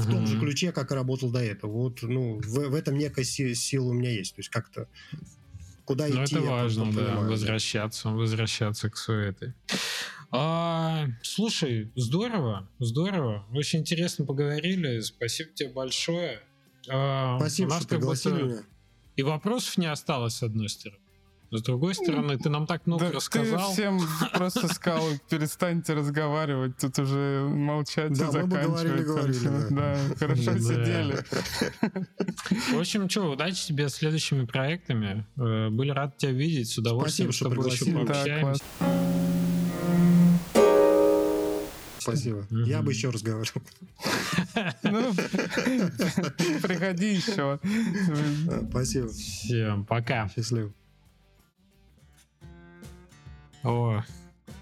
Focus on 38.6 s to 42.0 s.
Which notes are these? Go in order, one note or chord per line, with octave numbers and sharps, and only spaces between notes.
F2 B2 C#4
D#3 F3
F#3 D#4 G4 G#4 B4 C#5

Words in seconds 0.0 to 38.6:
В том же ключе, как и работал до этого. Вот, ну, в, в этом некая си- сила у меня есть. То есть как-то куда ну, идти. это важно, да, понимаю, возвращаться, да. возвращаться к своей этой. А, слушай, здорово, здорово. Очень интересно поговорили. Спасибо тебе большое. А, Спасибо, что пригласили меня. И вопросов не осталось, с одной стороны. С другой стороны, ты нам так много да рассказал. Ты всем просто сказал, перестаньте разговаривать, тут уже молчать да, и заканчивать. Говорили, да. да, хорошо сидели. В общем, что, удачи тебе с следующими проектами. Э, были рады тебя видеть, с удовольствием Спасибо, что еще пообщаемся.